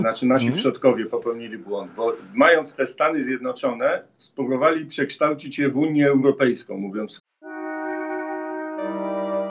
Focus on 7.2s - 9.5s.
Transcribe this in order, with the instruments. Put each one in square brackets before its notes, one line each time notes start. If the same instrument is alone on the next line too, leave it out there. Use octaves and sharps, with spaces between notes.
[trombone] D#4 [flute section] F#4 G5 F#6
[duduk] G3 [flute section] E4 A#4 [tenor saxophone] D5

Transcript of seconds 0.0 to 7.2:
Znaczy nasi hmm? przodkowie popełnili błąd, bo mając te Stany Zjednoczone, spróbowali przekształcić je w Unię Europejską mówiąc